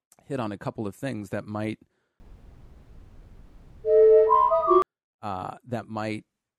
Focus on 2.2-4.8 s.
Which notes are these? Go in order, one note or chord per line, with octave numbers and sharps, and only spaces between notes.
A4 D#5
B5 C6
E5 D#6
F4 F#4 C#6 D6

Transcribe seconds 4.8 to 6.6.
uh, that might